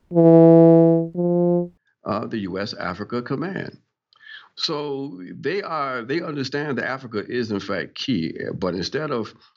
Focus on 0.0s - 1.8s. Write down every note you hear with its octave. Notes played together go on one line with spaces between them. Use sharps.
E3
F3